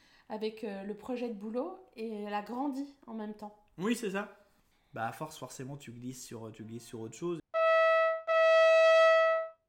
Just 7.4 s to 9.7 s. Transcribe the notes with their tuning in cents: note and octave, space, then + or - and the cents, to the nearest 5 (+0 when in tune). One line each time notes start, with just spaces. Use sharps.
E5 -20
E5 -25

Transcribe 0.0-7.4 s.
avec euh, le projet de boulot et elle a grandi en même temps. Oui, c'est ça. Bah, à force, forcément, tu glisses sur, tu glisses sur autre chose.